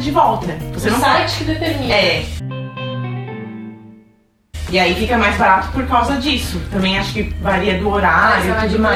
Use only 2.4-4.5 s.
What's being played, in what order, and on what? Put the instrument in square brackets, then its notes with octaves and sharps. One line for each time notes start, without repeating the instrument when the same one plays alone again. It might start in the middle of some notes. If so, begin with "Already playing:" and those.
Already playing: [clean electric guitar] C3 G3
C5
B2 G3 C5
F#4
G4
A2 G3 A4